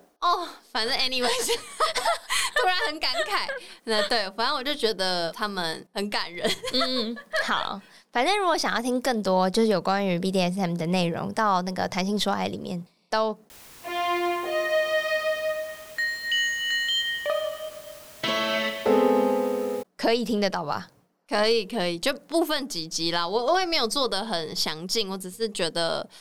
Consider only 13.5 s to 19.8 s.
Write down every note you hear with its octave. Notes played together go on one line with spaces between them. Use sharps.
F4
D#5
A#6
F#7
A#6
G7
D5 D#5
A3 E4 C#5 C#6
G#3 B3 C4 G#4 A4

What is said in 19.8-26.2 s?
可以听得到吧？可以，可以，就部分几集啦。我我也没有做的很详尽，我只是觉得，